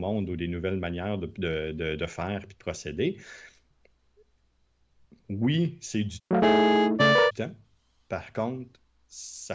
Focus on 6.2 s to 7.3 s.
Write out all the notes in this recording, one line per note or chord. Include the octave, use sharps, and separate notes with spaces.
F#3 A3 F5
A3 D#4 E4 G#4
C#3 A3 D5
A#4 B4